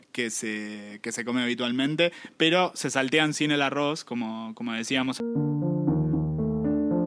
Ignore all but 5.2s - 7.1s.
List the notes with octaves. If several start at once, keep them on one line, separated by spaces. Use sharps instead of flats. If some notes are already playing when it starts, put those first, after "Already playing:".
Already playing: A#3
D3
F3
D#2
D#2
A3
D4
F3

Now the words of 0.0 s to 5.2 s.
que, se, que se come habitualmente, pero se saltean sin el arroz, como, como decíamos